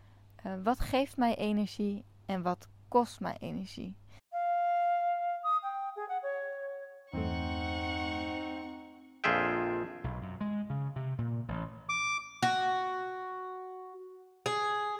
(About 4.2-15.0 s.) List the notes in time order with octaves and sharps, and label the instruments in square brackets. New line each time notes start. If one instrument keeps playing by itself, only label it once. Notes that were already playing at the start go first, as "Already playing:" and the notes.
[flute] F5
D#6
G5
G#4
F#5
C#5
[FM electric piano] E2 G2 A3 [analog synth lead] C4 [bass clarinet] D#4 [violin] F#5 C#6
[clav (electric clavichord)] A#1 F2 F4 G#4 E5 G5
[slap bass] B1
F#2
G#3
C#3
C3
A#2
A1
[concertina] D6
[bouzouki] F#4
G#4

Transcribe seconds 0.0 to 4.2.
Uh, wat geeft mij energie en wat kost mij energie?